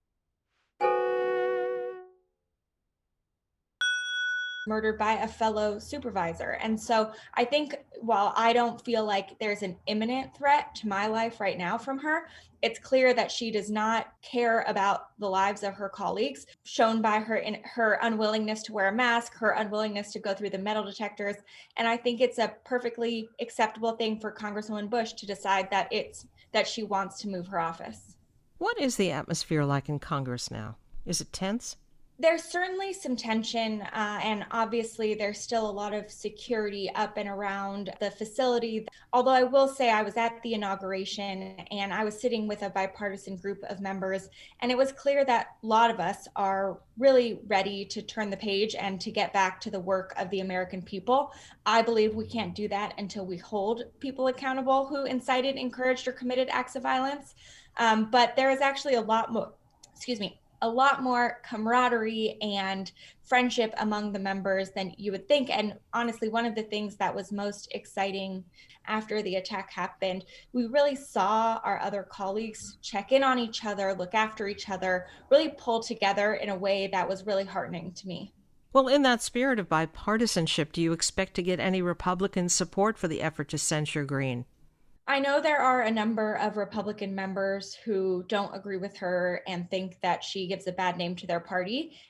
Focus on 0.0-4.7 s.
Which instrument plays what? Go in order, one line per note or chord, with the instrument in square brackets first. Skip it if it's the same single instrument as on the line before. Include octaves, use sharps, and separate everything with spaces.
[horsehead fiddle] F#4 [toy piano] A4 C5 G#5 [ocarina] B4
[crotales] F#6